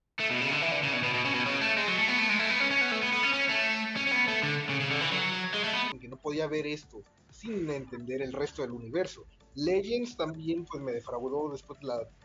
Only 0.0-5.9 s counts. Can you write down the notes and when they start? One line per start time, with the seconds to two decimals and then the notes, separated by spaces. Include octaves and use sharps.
0.20 A3
0.31 B2
0.42 C#3
0.52 D3
0.62 E3
0.72 D3
0.83 C#3
0.93 B2
1.03 B2
1.14 B2
1.25 C#3
1.34 B2
1.46 C#3
1.61 A3
1.77 G#3
1.88 F#3
1.98 A3
2.08 B3
2.19 A3
2.29 G#3
2.40 A3
2.50 B3
2.60 C#4
2.71 C#4
2.81 B3
2.92 A3
3.03 B3
3.13 B3
3.23 C#4
3.33 C#4
3.49 A3
3.97 C#4
4.07 C#4
4.12 B3
4.28 A3
4.43 D3
4.69 C#3
4.80 C#3
4.91 D3
5.01 E3
5.12 F#3
5.54 G#3
5.64 A3
5.74 B3